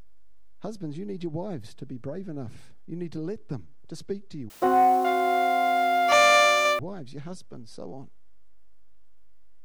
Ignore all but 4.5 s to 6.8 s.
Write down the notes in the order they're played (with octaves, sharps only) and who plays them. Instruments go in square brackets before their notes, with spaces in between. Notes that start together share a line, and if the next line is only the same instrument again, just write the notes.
[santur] C4 F#4 F#5
[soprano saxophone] F5
[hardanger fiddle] D5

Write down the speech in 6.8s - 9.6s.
Wives, your husbands, so on.